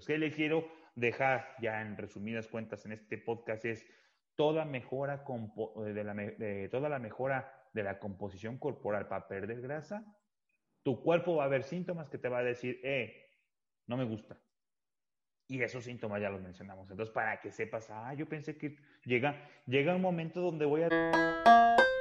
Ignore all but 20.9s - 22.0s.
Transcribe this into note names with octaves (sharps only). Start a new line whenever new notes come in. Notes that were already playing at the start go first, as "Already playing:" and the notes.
Already playing: E3
E4
A#3
C5